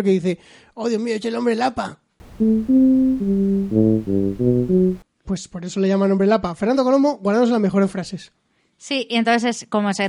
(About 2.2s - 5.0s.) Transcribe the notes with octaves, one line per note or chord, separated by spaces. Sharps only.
A3
C4
G3
A2
G2
B2
F#3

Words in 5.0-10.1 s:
Pues por eso le llaman hombre lapa. Fernando Colomo guardándose las mejores frases. Sí, y entonces es como se